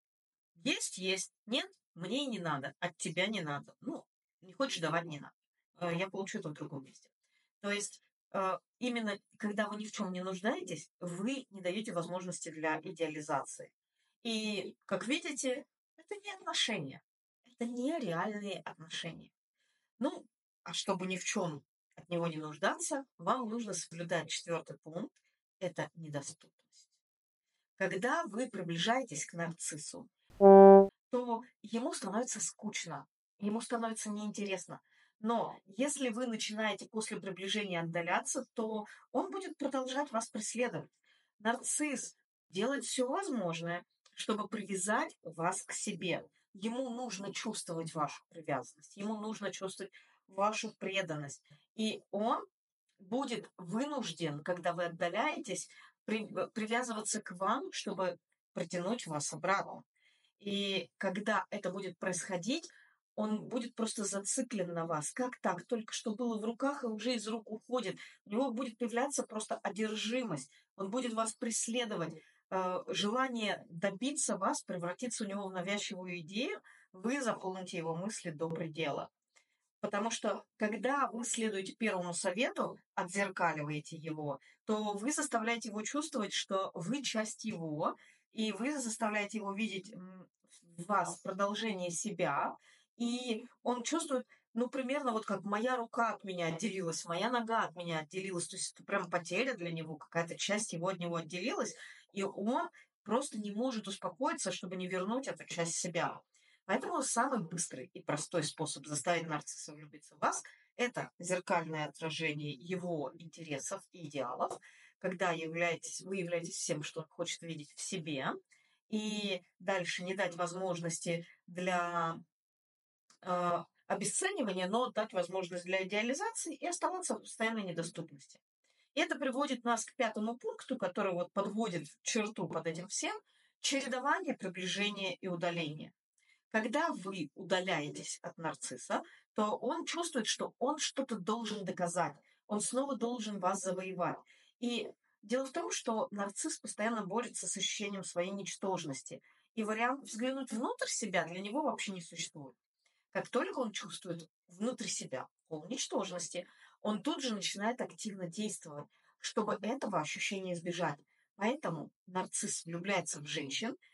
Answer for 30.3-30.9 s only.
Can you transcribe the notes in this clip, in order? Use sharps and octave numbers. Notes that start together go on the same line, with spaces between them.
G3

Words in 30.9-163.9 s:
то ему становится скучно, ему становится неинтересно. Но если вы начинаете после приближения отдаляться, то он будет продолжать вас преследовать. Нарцисс делает все возможное, чтобы привязать вас к себе. Ему нужно чувствовать вашу привязанность, ему нужно чувствовать вашу преданность. И он будет вынужден, когда вы отдаляетесь, при, привязываться к вам, чтобы притянуть вас обратно. И когда это будет происходить, он будет просто зациклен на вас. Как так? Только что было в руках и уже из рук уходит. У него будет появляться просто одержимость. Он будет вас преследовать. Э, желание добиться вас превратится у него в навязчивую идею. Вы заполните его мысли до предела. Потому что когда вы следуете первому совету, отзеркаливаете его, то вы заставляете его чувствовать, что вы часть его, и вы заставляете его видеть в вас продолжение себя, и он чувствует, ну, примерно вот как моя рука от меня отделилась, моя нога от меня отделилась, то есть это прям потеря для него, какая-то часть его от него отделилась, и он просто не может успокоиться, чтобы не вернуть эту часть себя. Поэтому самый быстрый и простой способ заставить нарцисса влюбиться в вас– это зеркальное отражение его интересов и идеалов, когда являетесь, вы являетесь всем, что он хочет видеть в себе, и дальше не дать возможности для э, обесценивания, но дать возможность для идеализации и оставаться в постоянной недоступности. И это приводит нас к пятому пункту, который вот подводит черту под этим всем– чередование, приближение и удаление. Когда вы удаляетесь от нарцисса, то он чувствует, что он что-то должен доказать, он снова должен вас завоевать. И дело в том, что нарцисс постоянно борется с ощущением своей ничтожности, и вариант взглянуть внутрь себя для него вообще не существует. Как только он чувствует внутрь себя пол он тут же начинает активно действовать, чтобы этого ощущения избежать. Поэтому нарцисс влюбляется в женщин,